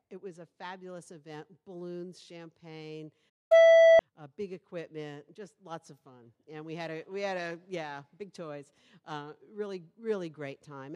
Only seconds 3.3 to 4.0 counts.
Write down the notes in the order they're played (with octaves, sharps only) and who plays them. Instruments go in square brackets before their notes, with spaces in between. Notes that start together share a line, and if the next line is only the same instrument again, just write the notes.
[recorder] E5